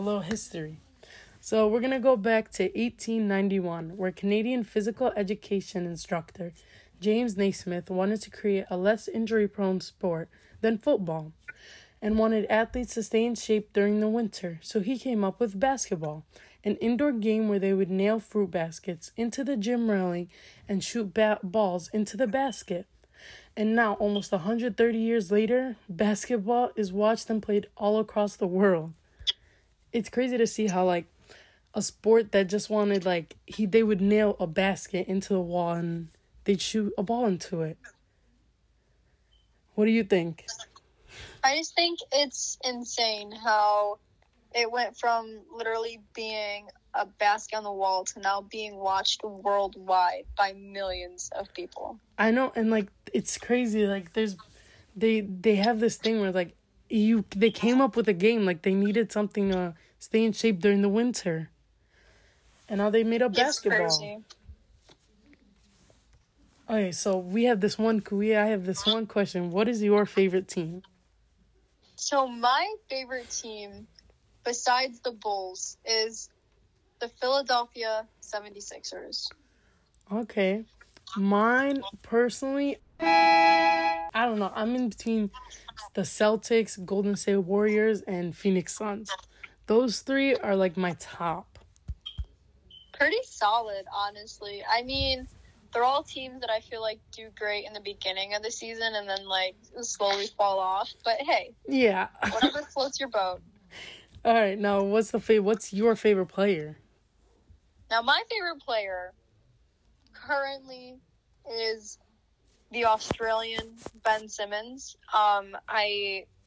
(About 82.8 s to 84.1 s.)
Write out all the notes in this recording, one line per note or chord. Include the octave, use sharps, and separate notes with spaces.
E4 G#5